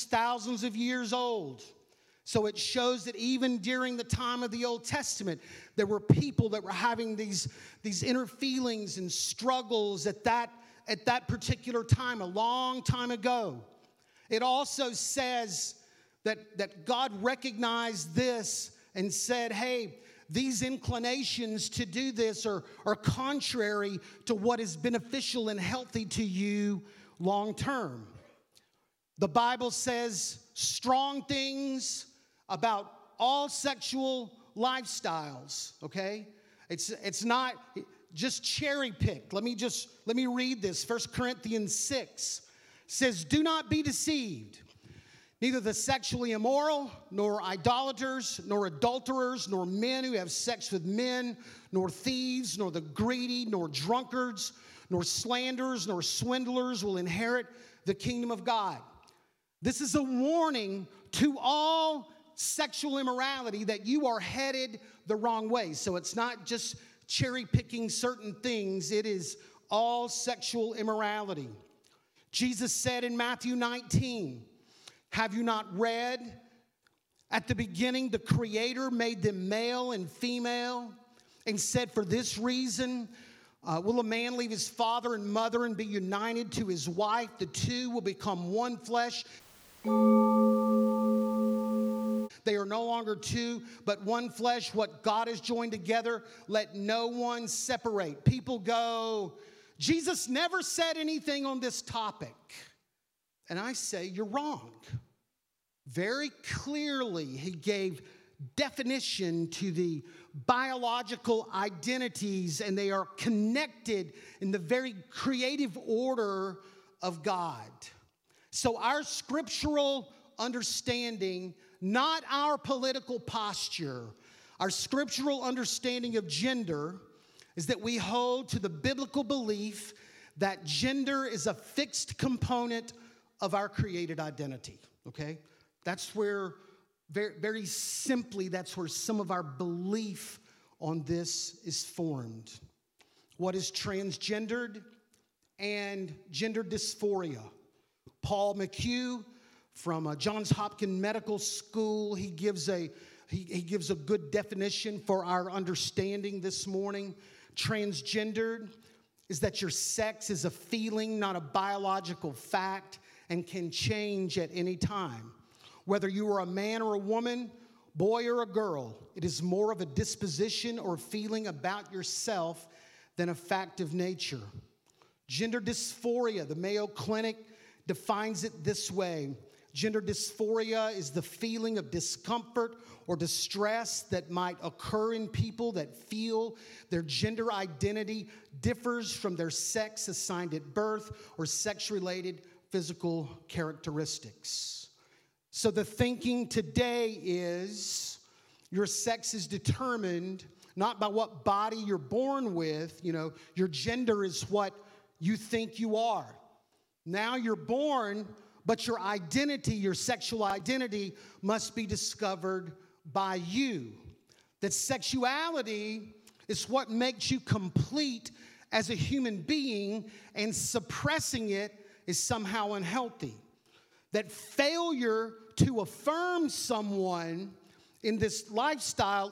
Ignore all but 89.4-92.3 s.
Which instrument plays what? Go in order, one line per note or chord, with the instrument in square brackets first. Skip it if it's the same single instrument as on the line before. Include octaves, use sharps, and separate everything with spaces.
[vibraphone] A3 G#4 C5 A5 D6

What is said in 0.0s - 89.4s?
thousands of years old. So it shows that even during the time of the Old Testament, there were people that were having these, these inner feelings and struggles at that, at that particular time, a long time ago. It also says that, that God recognized this and said, hey, these inclinations to do this are, are contrary to what is beneficial and healthy to you long term. The Bible says strong things about all sexual lifestyles, okay? It's, it's not just cherry picked. Let me just, let me read this. First Corinthians 6 says, Do not be deceived. Neither the sexually immoral, nor idolaters, nor adulterers, nor men who have sex with men, nor thieves, nor the greedy, nor drunkards, nor slanderers, nor swindlers will inherit the kingdom of God. This is a warning to all sexual immorality that you are headed the wrong way. So it's not just cherry picking certain things, it is all sexual immorality. Jesus said in Matthew 19, Have you not read? At the beginning, the Creator made them male and female and said, For this reason, uh, will a man leave his father and mother and be united to his wife? The two will become one flesh.